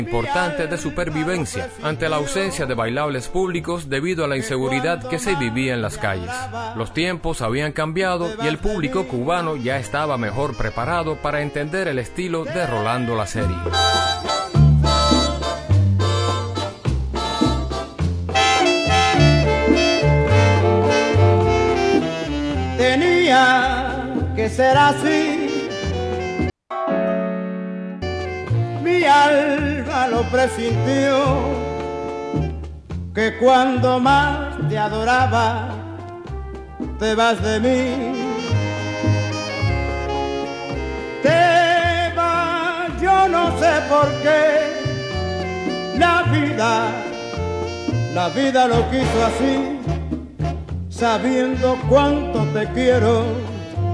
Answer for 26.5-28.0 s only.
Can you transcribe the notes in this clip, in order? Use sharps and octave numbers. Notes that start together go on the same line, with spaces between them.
E4 F#4 D#5 G5 C#6
F#3 A3 C#4
D#5